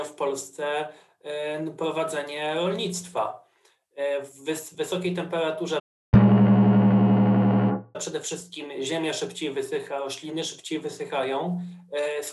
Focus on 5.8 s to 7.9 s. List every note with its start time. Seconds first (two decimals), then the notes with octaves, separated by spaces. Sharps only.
6.14 A#2 G3 G#3